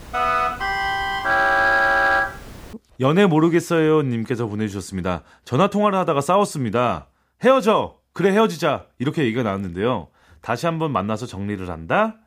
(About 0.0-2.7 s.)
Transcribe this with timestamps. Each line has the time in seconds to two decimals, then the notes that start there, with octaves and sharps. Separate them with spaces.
0.14 B3 E5 F#5 D#6
0.60 G4 B5 C6
1.24 C#4 E4 G4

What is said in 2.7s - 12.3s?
네. 연애 모르겠어요 님께서 보내주셨습니다. 전화 통화를 하다가 싸웠습니다. 헤어져. 그래 헤어지자. 이렇게 얘기가 나왔는데요. 다시 한번 만나서 정리를 한다.